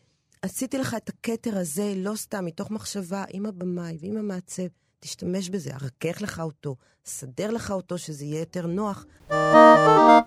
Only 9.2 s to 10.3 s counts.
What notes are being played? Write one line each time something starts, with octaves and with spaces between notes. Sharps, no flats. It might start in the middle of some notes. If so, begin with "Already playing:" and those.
D#3 D5
A#3 D#4 D#5
D#3 D5
A4
A#3 D#4 G4
F5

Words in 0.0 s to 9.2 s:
עשיתי לך את הכתר הזה לא סתם, מתוך מחשבה עם הבמאי ועם המעצב, תשתמש בזה, ארכך לך אותו, סדר לך אותו שזה יהיה יותר נוח,